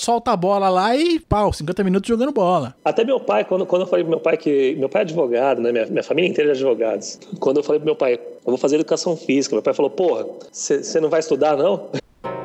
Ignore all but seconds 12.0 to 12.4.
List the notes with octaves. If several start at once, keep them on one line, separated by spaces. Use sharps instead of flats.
C3 D#3 F#3 C4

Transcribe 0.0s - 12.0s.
solta a bola lá e pau, 50 minutos jogando bola. Até meu pai, quando, quando eu falei pro meu pai que. Meu pai é advogado, né? Minha, minha família inteira é advogados. Quando eu falei pro meu pai, eu vou fazer educação física. Meu pai falou, porra, você não vai estudar, não?